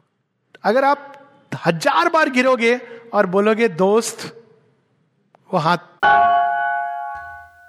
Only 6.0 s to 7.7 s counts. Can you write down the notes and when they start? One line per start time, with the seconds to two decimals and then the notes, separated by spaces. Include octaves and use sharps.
6.03 F5 G#5 C#6 F#6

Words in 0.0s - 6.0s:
अगर आप हज़ार बार गिरोगे और बोलोगे, दोस्त, वो हाथ